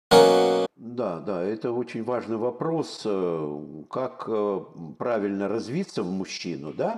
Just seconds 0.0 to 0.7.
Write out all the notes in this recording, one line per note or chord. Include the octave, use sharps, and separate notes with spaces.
B2 F#3 A#3 C#4 A#4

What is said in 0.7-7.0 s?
Да, да, это очень важный вопрос, э, как э, правильно развиться в мужчину, да?